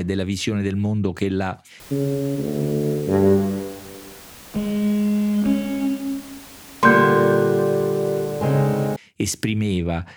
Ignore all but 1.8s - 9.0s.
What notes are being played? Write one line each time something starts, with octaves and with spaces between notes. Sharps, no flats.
C#3
D2
G2
G#3
C#4
A#2 D3 G3 A#3 C6 G6
C#3 G#3 C4 D#4